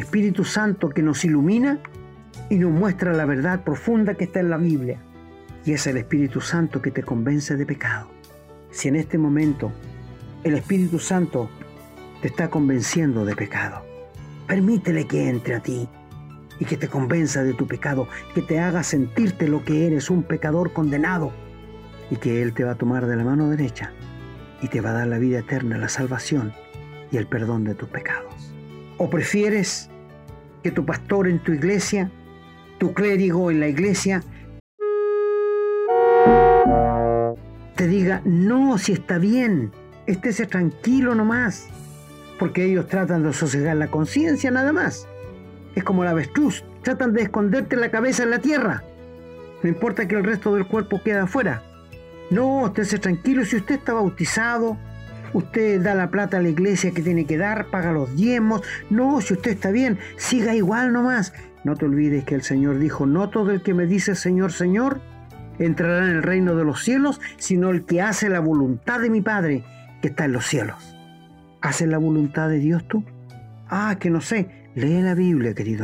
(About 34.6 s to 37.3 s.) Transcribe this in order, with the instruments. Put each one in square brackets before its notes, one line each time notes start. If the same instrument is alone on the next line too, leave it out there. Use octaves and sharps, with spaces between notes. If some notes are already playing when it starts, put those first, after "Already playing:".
[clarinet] G#4
[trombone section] F#4 G4 A#4 [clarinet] F#5
[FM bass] F#1
[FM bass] G#1 [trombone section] A#2